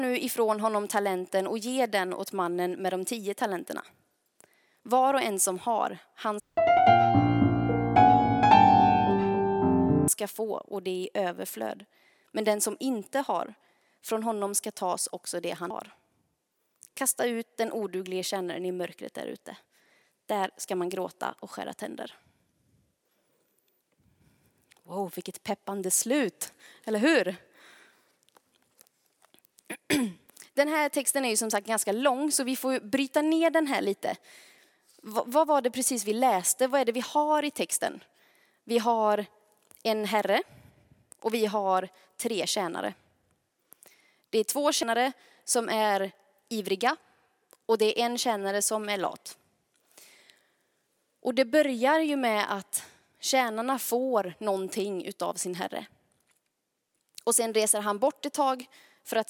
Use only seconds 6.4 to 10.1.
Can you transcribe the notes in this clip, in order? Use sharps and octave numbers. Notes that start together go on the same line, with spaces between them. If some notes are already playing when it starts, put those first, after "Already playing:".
E5
F5
F#5
A#2 F5 G5
A#1
A#1
A#3
A1 F#5 G#5
A1
G#5
G2 G5 A5
A1
G3
G3
F2
D3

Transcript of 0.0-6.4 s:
nu ifrån honom talenten och ge den åt mannen med de tio talenterna. Var och en som har, han